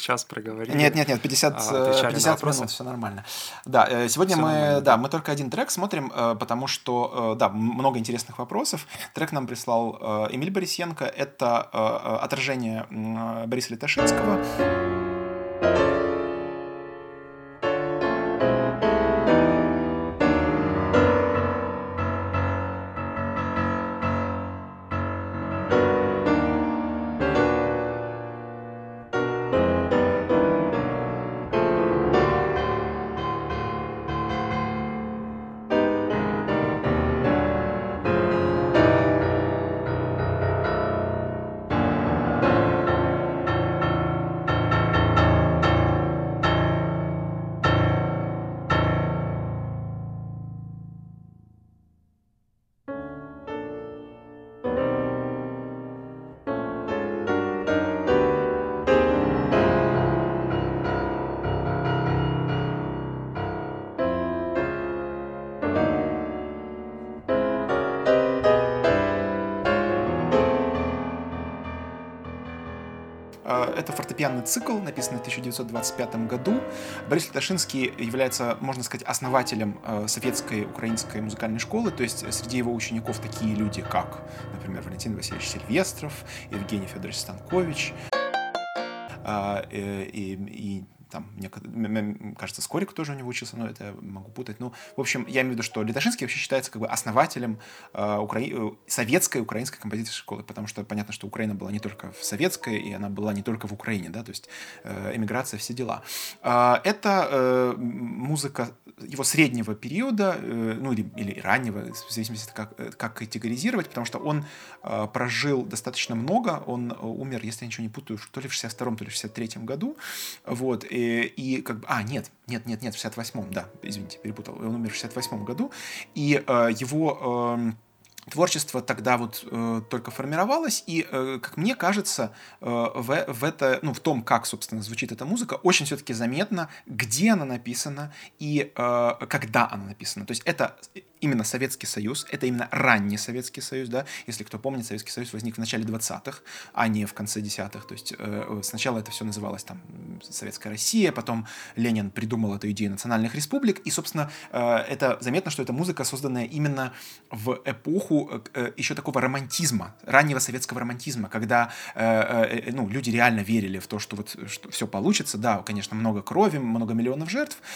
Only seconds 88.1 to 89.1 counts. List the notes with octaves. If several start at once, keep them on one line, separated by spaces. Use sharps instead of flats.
F3 A#3 D4 C#5
G5
F5
F3 A#3 D4